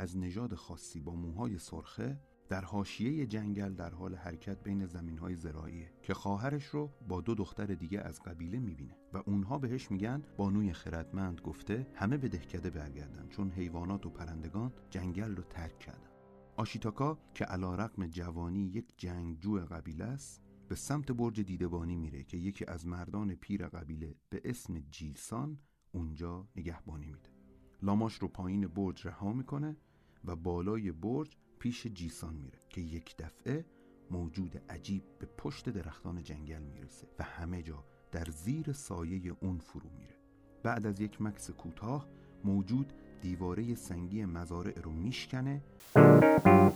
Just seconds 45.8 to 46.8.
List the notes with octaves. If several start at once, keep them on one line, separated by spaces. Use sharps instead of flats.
A#2 D3 F#3 G#3
C#4 D#4 A#4
G2 F#3 F4 G4